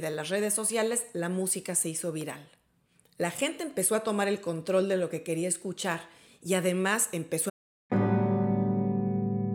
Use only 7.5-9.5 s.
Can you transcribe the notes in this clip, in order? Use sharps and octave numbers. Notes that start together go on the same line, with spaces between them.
A2 D3 E3 F#3 G3 B3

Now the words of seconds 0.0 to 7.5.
de las redes sociales, la música se hizo viral. La gente empezó a tomar el control de lo que quería escuchar y además empezó